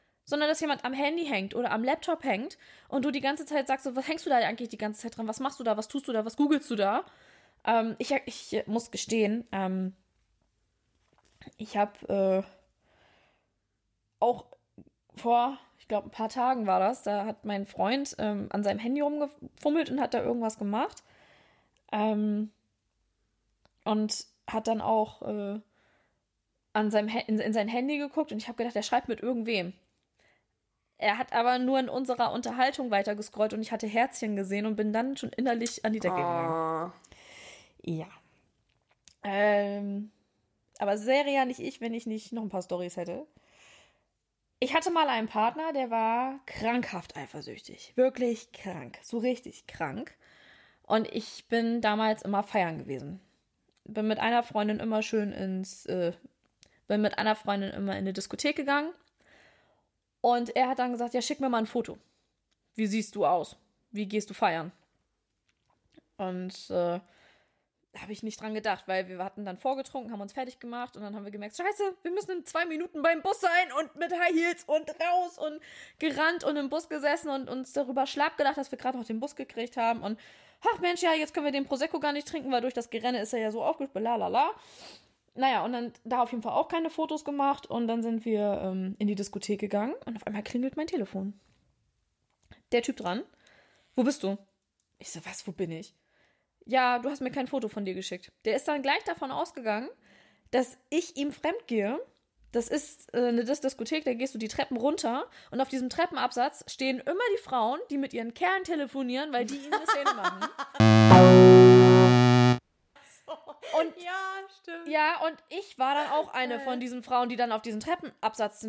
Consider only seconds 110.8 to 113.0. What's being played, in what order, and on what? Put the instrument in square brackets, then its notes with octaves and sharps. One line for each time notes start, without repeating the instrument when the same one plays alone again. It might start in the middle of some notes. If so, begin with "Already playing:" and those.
Already playing: [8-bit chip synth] A2
[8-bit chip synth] B2 [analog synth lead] F#3